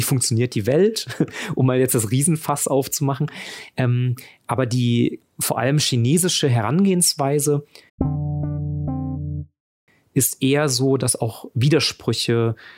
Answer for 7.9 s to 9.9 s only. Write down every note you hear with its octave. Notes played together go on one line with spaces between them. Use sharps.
F2 D3 C4
D4
C4